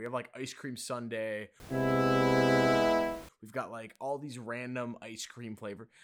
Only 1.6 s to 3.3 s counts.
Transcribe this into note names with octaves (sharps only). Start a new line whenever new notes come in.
C3 G#3 B3 E4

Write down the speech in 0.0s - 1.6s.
We have like ice cream sundae.